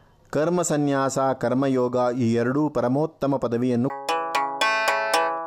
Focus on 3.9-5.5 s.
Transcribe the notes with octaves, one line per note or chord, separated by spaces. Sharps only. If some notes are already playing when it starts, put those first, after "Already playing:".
Already playing: C#3
E3
C#3
A3
C#3
E3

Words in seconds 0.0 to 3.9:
ಕರ್ಮ ಸನ್ಯಾಸ ಕರ್ಮಯೋಗ ಈ ಎರಡೂ ಪರಮೋತ್ತಮ ಪದವಿಯನ್ನು